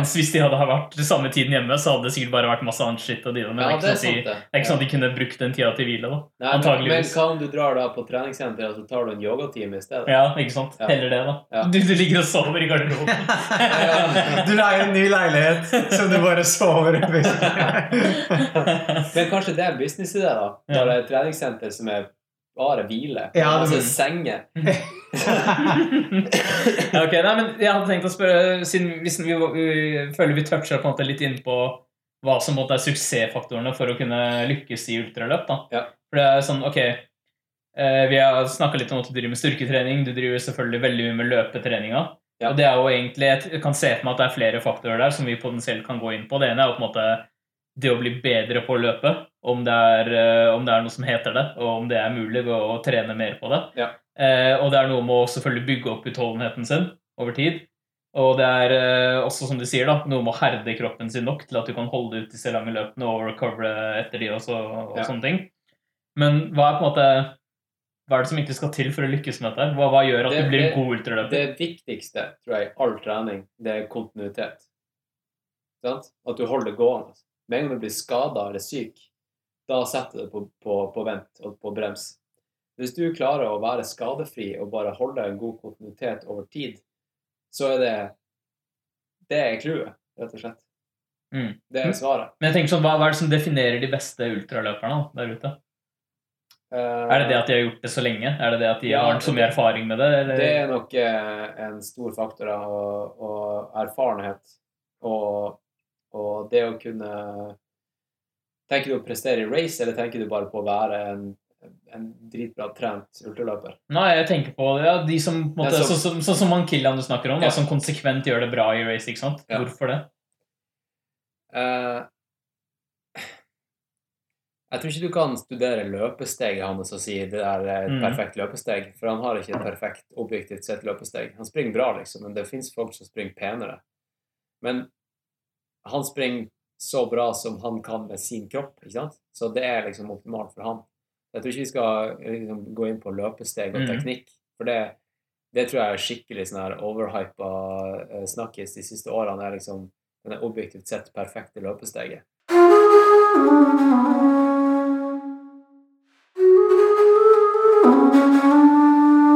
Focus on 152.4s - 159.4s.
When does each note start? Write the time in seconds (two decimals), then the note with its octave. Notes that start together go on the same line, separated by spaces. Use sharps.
152.50 F4
152.69 G#4
152.90 G#4
153.35 C#4
153.47 D4
153.62 C#4
153.77 C#4
153.91 B3
154.06 D4
154.11 C#4
156.37 F#4
156.57 G#4
156.69 F#4
156.76 G#4
156.96 G#4
157.16 A4
157.34 G#4
157.54 A4
157.73 G#4
157.84 B3
157.92 C#4
158.12 C#4
158.31 C#4
158.51 D4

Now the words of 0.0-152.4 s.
Mens hvis de hadde vært samme tiden hjemme, så hadde det sikkert bare vært masse annet shit. Ja, det, er sånn de, sant, det. det er ikke sånn at de kunne brukt den tida til hvile. da. Nei, men, men hva om du drar da på treningssenteret, og så tar du en yogatime i stedet? Ja, ikke sant? Ja. Heller det, da. Ja. Du, du ligger og sover i garderoben. Du leier en ny leilighet som du bare sover i. Men kanskje det er businessidé, da? Når det er et treningssenter som er bare hvile? Ja, altså senger? Ok, nei, men jeg hadde tenkt å spørre, siden hvis vi, vi føler vi toucher på en måte litt inn på hva som måtte er suksessfaktorene for å kunne lykkes i ultraløp. da. Ja. For det er sånn, ok, eh, Vi har snakka litt om at du driver med styrketrening, du driver selvfølgelig veldig mye med løpetreninga. Ja. Og det er jo egentlig, Jeg kan se for meg at det er flere faktorer der som vi potensielt kan gå inn på. Det ene er jo på en måte det å bli bedre på å løpe, om det er, eh, om det er noe som heter det, og om det er mulig ved å trene mer på det. Ja. Eh, og det er noe med å selvfølgelig bygge opp utholdenheten sin over tid. Og det er eh, også, som du sier, da, noe med å herde kroppen sin nok til at du kan holde ut disse lange løpene og recovere etter de også, og Ja. sånne ting. Men hva er på en måte hva er det som egentlig skal til for å lykkes med dette? Hva, hva gjør at Det- du blir det- god ultraløper? Det viktigste, tror jeg, i all trening, det er kontinuitet. Sant? At du holder gående. Med en gang du blir skada eller syk, da setter du det på, på, på vent og på brems. Hvis du klarer å være skadefri og bare holde en god kontinuitet over tid, så er det Det er clouet, rett og slett. Mm. Det er svaret. Men jeg tenker sånn, hva, hva er det som definerer de beste ultraløperne der ute? Uh, Er det det at de har gjort det så lenge? Er det det at de Ja, har så mye erfaring med det? Eller? Det er nok eh, en stor faktor av erfarenhet. Og, og det å kunne Tenker du å prestere i race, eller tenker du bare på å være en, en dritbra trent ultraløper. Nei, jeg tenker på ja, de som Sånn måte, så, så- som, sånn han Killian du snakker om, Ja. da, som konsekvent gjør det bra i race. ikke sant? Ja. Hvorfor det? Uh, jeg tror ikke du kan studere løpesteget hans og si det er et Mm. perfekt løpesteg, for han har ikke et perfekt objektivt sett løpesteg. Han springer bra, liksom, men det fins folk som springer penere. Men han springer så bra som han kan med sin kropp, ikke sant? Så det er liksom optimalt for han. Jeg tror ikke vi skal liksom, gå inn på løpesteg og Mm. teknikk, for det, det tror jeg er skikkelig sånn her overhypa eh, snakkis de siste årene. er liksom den er objektivt sett perfekte løpesteget.